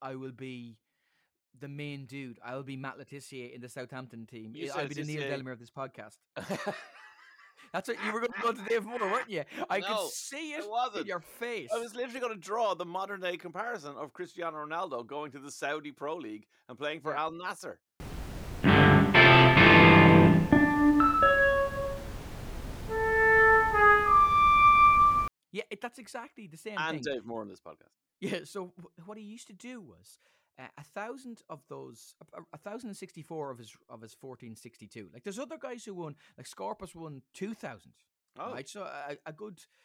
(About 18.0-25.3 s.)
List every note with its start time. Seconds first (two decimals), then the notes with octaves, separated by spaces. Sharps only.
18.64 C#2 G2 D3
19.15 C3 C4 E4 F4 A4
19.57 C#2 G2 E3 F3 F4 A4
20.52 D4
21.00 E6
21.23 C#5
22.90 A4
23.72 G#4
24.07 D6